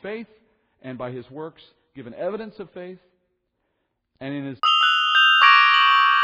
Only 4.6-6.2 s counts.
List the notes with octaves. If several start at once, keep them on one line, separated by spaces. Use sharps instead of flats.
D#6 E6 F7 G7
E6 F#6
G6 F7
C#6 D6 E6 G#6 A#6 D7
F#7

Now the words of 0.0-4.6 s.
faith and by his works given evidence of faith. And in his